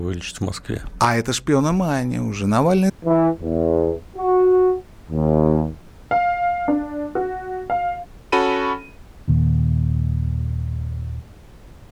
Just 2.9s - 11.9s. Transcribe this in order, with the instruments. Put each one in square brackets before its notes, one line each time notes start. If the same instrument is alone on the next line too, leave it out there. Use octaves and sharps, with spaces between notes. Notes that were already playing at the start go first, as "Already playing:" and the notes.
[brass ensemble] E3
E2
F#4
D#2
[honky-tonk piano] F5
D4
F#4
F5
[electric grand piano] C#4 F#4 A4 B5 D#7
[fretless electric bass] D#2 A#2 D#3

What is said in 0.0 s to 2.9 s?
вылечить в Москве? А это шпиономания уже. Навальный–